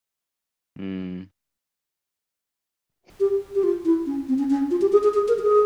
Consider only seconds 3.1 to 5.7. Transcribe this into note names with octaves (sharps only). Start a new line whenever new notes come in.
G4
G4
F4
E4
C#4
C4
C#4
C#4
F4
G4
G#4
G#4
G#4
A#4
G4
G#4